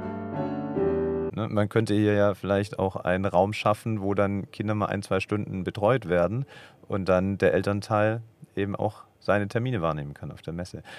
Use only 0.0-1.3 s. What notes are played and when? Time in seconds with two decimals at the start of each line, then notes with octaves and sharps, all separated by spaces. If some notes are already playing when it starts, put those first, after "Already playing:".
Already playing: G2 F#3 A3
0.32 D3 A3 C#4 F#4 C#5
0.74 E2 B2 G3 D4 G4